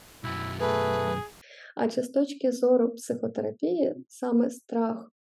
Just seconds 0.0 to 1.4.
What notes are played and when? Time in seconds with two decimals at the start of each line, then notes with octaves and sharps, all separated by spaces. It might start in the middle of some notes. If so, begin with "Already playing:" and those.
0.24 B1 F#2 E4
0.60 A3 G#4 B4